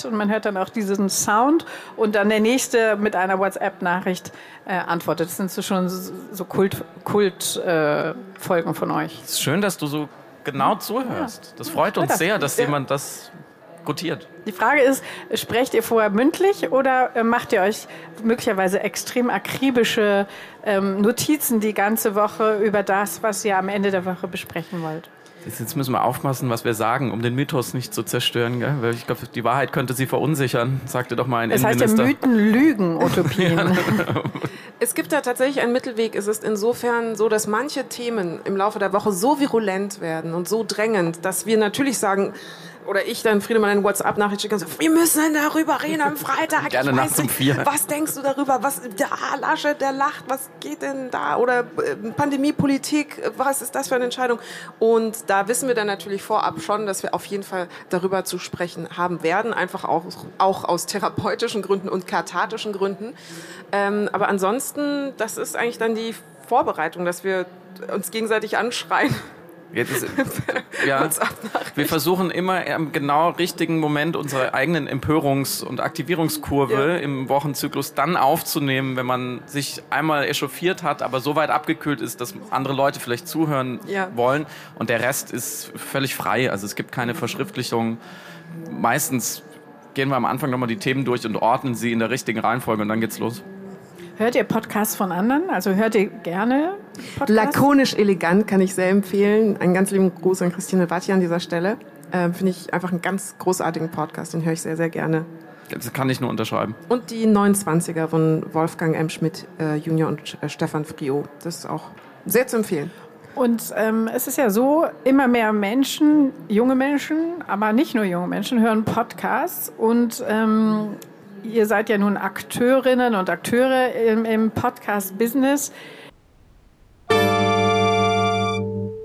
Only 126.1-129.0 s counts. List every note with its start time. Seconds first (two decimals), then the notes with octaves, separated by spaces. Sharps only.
127.10 G#2 G3 A4 F5 D6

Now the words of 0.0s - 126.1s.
Und man hört dann auch diesen Sound und dann der nächste mit einer WhatsApp-Nachricht äh, antwortet. Das sind so schon so Kult, Kult äh, Folgen von euch. Es ist schön, dass du so genau zuhörst. Das freut uns sehr, dass jemand das gutiert. Die Frage ist, sprecht ihr vorher mündlich oder äh, macht ihr euch möglicherweise extrem akribische ähm, Notizen die ganze Woche über das, was ihr am Ende der Woche besprechen wollt? Jetzt müssen wir aufpassen, was wir sagen, um den Mythos nicht zu zerstören. Gell? Weil ich glaube, die Wahrheit könnte sie verunsichern, sagte doch mal ein Es heißt ja Mythen, Lügen, Utopien. es gibt da tatsächlich einen Mittelweg. Es ist insofern so, dass manche Themen im Laufe der Woche so virulent werden und so drängend, dass wir natürlich sagen, oder ich dann Friedemann eine WhatsApp-Nachricht schicke und so, wir müssen darüber reden am Freitag. Gerne ich nachts um vier. Was denkst du darüber? Was, der Lasche, der lacht, was geht denn da? Oder äh, Pandemiepolitik, was ist das für eine Entscheidung? Und da wissen wir dann natürlich vorab schon, dass wir auf jeden Fall darüber zu sprechen haben werden, einfach auch, auch aus therapeutischen Gründen und kathartischen Gründen. Ähm, aber ansonsten, das ist eigentlich dann die Vorbereitung, dass wir uns gegenseitig anschreien Jetzt, ja, wir versuchen immer im genau richtigen Moment unsere eigenen Empörungs- und Aktivierungskurve ja. im Wochenzyklus dann aufzunehmen, wenn man sich einmal echauffiert hat, aber so weit abgekühlt ist, dass andere Leute vielleicht zuhören ja. wollen. Und der Rest ist völlig frei. Also es gibt keine Verschriftlichung. Meistens gehen wir am Anfang nochmal die Themen durch und ordnen sie in der richtigen Reihenfolge und dann geht's los. Hört ihr Podcasts von anderen? Also hört ihr gerne Podcasts? Lakonisch elegant kann ich sehr empfehlen. Einen ganz lieben Gruß an Christine Watti an dieser Stelle. Ähm, Finde ich einfach einen ganz großartigen Podcast, den höre ich sehr, sehr gerne. Das kann ich nur unterschreiben. Und die 29er von Wolfgang M. Schmidt äh, Junior und äh, Stefan Frio. Das ist auch sehr zu empfehlen. Und ähm, es ist ja so, immer mehr Menschen, junge Menschen, aber nicht nur junge Menschen, hören Podcasts. Und ähm, ihr seid ja nun Akteurinnen und Akteure im, im Podcast-Business.